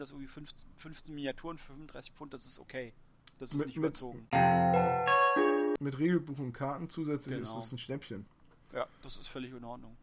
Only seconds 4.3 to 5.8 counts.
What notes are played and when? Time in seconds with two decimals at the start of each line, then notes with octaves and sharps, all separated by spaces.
4.33 F2 C3 F5
4.74 B4 F#5 A5
5.07 C#5
5.36 D4 F4 G#4